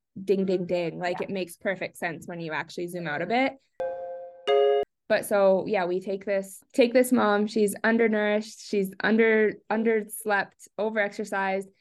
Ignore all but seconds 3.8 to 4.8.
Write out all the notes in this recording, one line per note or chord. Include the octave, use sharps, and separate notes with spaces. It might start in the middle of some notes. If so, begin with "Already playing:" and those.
Already playing: C5 F5 G#5
G#4 C#5 F5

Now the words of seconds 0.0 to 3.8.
ding ding ding like yeah. it makes perfect sense when you actually zoom out a bit.